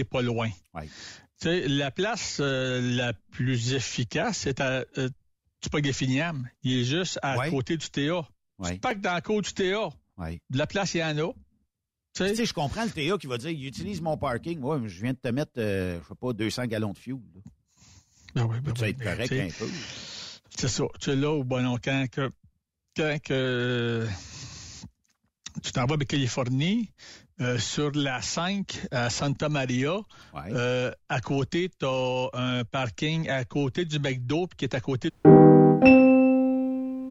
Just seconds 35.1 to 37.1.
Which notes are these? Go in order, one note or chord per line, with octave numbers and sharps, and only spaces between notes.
D#3 G3 B3
C4 E7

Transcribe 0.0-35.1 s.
pas loin. Ouais. la place euh, la plus efficace, c'est à, euh, tu pas Finiam. Il est juste à côté du TA. Ouais. Tu dans le côté du TA. De la place, il y en a. Tu sais, je comprends le TA qui va dire, il utilise mon parking. Ouais, mais je viens de te mettre, euh, je sais pas, 200 gallons de fuel. Là. Ben oui, ben ça être correct un peu. C'est ça. Tu es là au bon quand que, quand que tu t'en vas de Californie, euh, sur la 5 à Santa Maria, euh, à côté, tu as un parking à côté du McDo qui est à côté